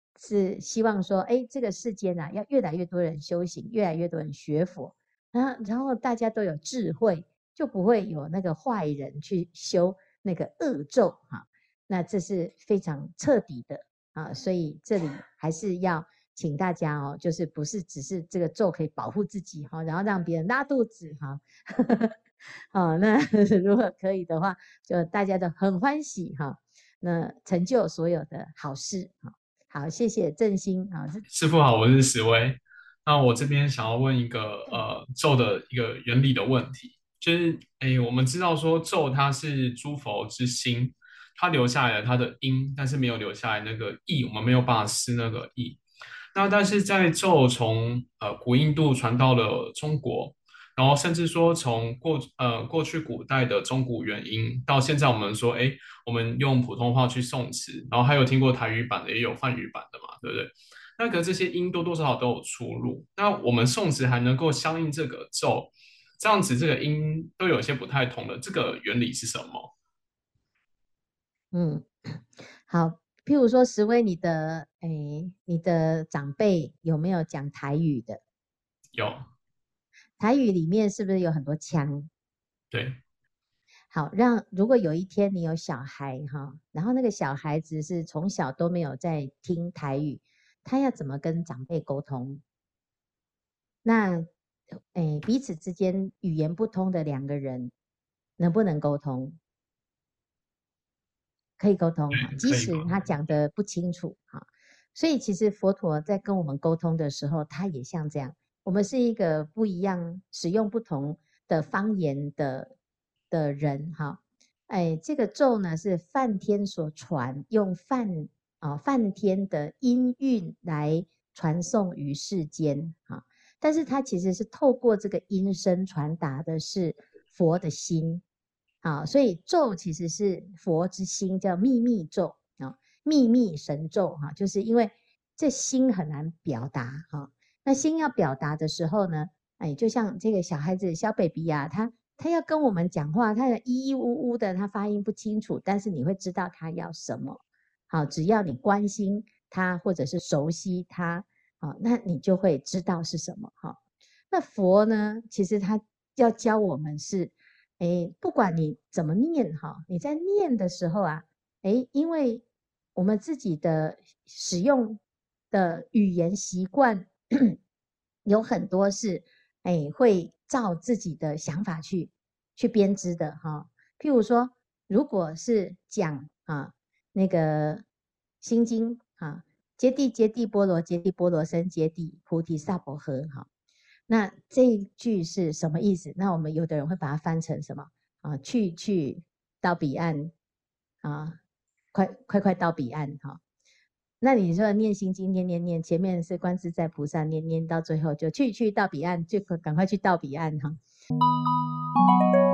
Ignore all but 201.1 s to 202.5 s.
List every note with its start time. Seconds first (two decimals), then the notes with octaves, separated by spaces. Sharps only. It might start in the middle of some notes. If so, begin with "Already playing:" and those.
Already playing: D#3 B3
201.21 B5 D#6
201.45 B5 D#6
201.95 F#3 B3 G#5 C#6
202.08 F#5 B5
202.20 D#5
202.33 C#5